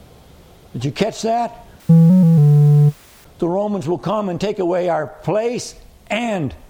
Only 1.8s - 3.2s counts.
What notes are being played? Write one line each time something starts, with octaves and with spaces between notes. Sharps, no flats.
E3
F#3
E3
D3